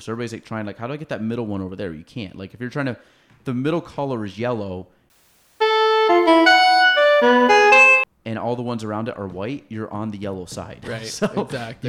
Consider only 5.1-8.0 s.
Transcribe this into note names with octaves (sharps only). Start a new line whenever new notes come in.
A4
F4
E4
F#5
D5
B3
G#4
C5